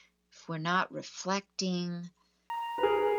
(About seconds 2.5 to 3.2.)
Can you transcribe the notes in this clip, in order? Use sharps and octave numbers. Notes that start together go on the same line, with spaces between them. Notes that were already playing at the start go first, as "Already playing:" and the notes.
Already playing: A#5
B4
G#4 A#4